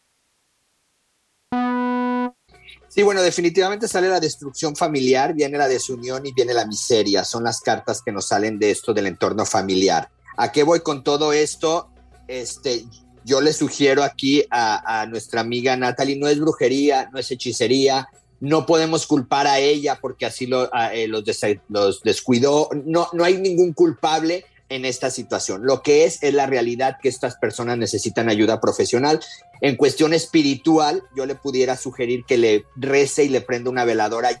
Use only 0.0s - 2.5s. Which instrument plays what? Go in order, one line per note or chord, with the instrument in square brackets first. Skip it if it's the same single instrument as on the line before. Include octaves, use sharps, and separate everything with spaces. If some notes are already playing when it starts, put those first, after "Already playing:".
[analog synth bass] B3